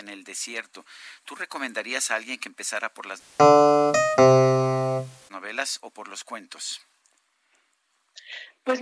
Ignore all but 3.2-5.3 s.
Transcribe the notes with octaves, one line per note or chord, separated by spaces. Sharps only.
D3
D#5
C3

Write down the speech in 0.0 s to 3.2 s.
en el desierto. ¿Tú recomendarías a alguien que empezara por las